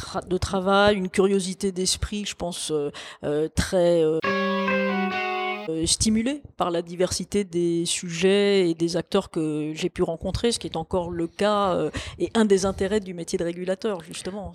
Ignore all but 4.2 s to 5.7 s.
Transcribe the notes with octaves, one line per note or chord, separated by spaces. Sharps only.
G3 C#5
C5
F#4
G#3 F#4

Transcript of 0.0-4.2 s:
de, travail, une curiosité d'esprit, je pense, euh, euh, très